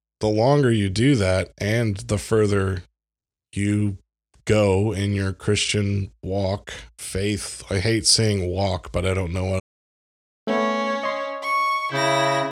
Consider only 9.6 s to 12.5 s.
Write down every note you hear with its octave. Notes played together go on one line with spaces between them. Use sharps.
A3 B3 C#4
D#5 C6
C#6
C#3 E4 G6 A#6